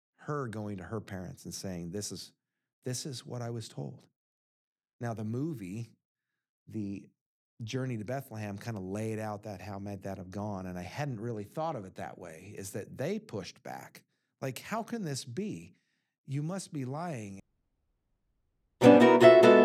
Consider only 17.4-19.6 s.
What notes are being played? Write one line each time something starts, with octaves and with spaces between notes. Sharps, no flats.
G#2 G3 A3 B3 C#4 D4
B3 D#4 E4 F#4 A#4
F4 F#4 A4 C#5 E5
G#3 B3 F4 F#4 A4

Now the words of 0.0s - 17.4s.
her going to her parents and saying, This is, this is what I was told. Now, the movie, the journey to Bethlehem, kind of laid out that how might that have gone. And I hadn't really thought of it that way, is that they pushed back. Like, how can this be? You must be lying.